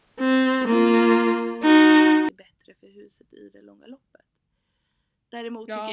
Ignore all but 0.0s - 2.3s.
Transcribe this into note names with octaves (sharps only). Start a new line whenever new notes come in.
C4
A#3 F4
D#4 F#4